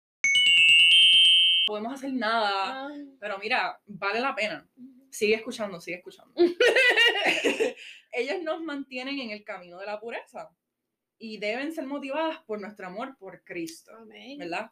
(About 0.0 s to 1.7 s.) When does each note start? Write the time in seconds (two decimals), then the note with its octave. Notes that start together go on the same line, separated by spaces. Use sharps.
0.24 C#7
0.35 F#7
0.46 F7
0.57 E7
0.69 F7
0.79 F#7
0.91 G7
1.02 F#7
1.13 G7
1.25 F#7